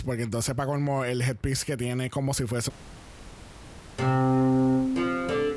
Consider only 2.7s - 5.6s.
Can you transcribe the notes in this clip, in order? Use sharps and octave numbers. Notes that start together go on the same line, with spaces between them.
C3
F3
D3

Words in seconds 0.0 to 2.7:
Porque entonces, para colmo, el headpiece que tiene como si fuese